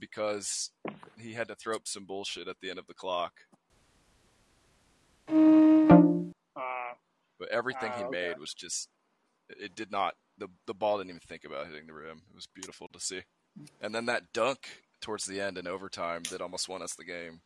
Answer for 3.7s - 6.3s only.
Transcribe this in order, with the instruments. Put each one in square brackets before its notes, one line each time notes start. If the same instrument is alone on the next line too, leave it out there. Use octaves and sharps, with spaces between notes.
[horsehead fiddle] D#4
[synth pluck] F3 D4